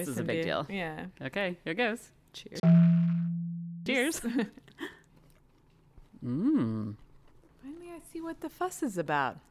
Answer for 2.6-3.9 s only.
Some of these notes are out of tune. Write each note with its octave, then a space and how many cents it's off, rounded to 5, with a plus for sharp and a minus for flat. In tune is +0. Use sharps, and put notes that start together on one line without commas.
F3 -45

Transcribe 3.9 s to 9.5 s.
Cheers. Mmm. Finally, I see what the fuss is about.